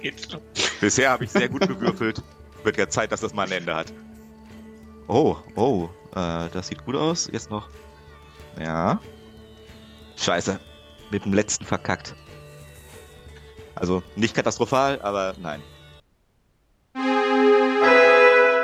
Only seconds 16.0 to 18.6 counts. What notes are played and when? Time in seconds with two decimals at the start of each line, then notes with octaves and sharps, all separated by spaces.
16.95 C4 G#4
17.82 B4 E5 E6 G#6 B6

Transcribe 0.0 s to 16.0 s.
geht's los. bisher habe ich sehr gut gewürfelt. Wird ja Zeit, dass das mal ein Ende hat. Oh, oh, äh, das sieht gut aus. Jetzt noch. Ja. Scheiße, mit dem letzten verkackt. Also nicht katastrophal, aber nein.